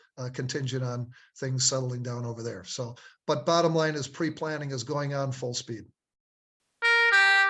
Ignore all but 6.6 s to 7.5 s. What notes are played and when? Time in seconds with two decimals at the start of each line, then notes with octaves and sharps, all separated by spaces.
6.83 A#4
7.12 G4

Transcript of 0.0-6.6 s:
uh, contingent on things settling down over there. So, but bottom line is pre-planning is going on full speed.